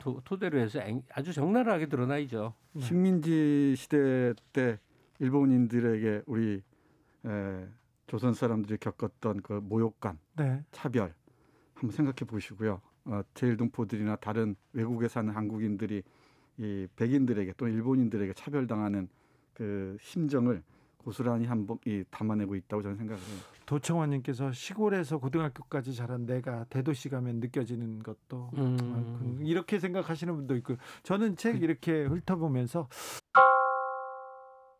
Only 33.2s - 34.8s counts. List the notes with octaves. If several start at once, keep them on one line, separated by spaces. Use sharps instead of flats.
C5 G5 C6 C#6 E6 F6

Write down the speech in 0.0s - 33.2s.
토, 대로 해서 아주 적나라하게 드러나 있죠. 네. 식민지 시대 때 일본인들에게 우리 에, 조선 사람들이 겪었던 그 모욕감, 네. 차별 한번 생각해 보시고요. 어, 제일동포들이나 다른 외국에 사는 한국인들이 이 백인들에게 또 일본인들에게 차별당하는 그 심정을 고스란히 한번 이 담아내고 있다고 저는 생각을 해요. 도청환님께서 시골에서 고등학교까지 자란 내가 대도시 가면 느껴지는 것도 음. 이렇게 생각하시는 분도 있고 저는 책그 이렇게 훑어보면서